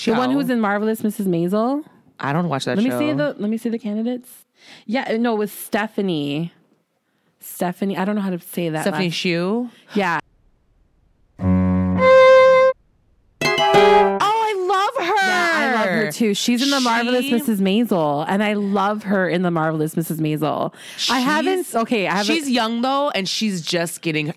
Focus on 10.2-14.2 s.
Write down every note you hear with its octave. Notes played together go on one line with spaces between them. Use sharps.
F#2
C5
F#4 G#4 E5 C6
G4 E5 G#5 B5
G3 G#4 G5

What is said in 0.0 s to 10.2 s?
the one who was in Marvelous Mrs. Maisel. I don't watch that Let me see the. Let me see the candidates. Yeah, uh, no, it was Stephanie. Stephanie, I don't know how to say that. Stephanie last- Hsu. Yeah.